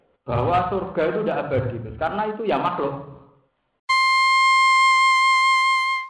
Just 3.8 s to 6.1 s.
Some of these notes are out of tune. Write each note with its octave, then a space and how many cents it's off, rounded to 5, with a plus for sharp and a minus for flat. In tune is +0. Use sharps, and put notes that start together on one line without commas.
C6 +20